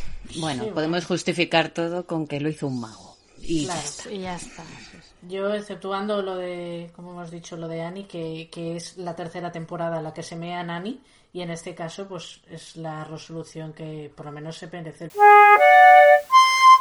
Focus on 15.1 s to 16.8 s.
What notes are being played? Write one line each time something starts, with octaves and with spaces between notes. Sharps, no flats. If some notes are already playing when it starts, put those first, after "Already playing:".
G#4
D5 F#5
C6